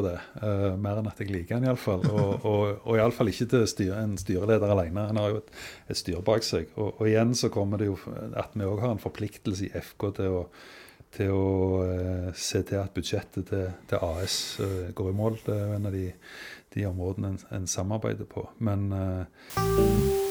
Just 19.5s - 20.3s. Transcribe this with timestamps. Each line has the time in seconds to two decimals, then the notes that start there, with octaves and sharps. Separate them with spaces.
19.57 A1 G4
19.78 A2 G3
19.98 C#2